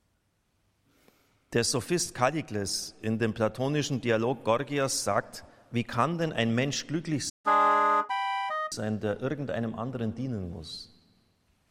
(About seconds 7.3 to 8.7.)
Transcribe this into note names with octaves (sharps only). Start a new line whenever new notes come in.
G#3 D4 G#4
G5 B5
D#5